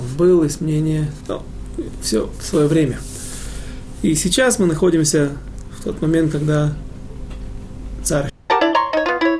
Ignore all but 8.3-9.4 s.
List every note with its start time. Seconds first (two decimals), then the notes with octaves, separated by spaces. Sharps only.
8.50 G4 A#4 F#5 A5
8.61 D4 E4 D5
8.75 C#5 A#5 C6 C#6
8.93 D#4 C#5
9.06 B3 F4
9.21 E4 C#5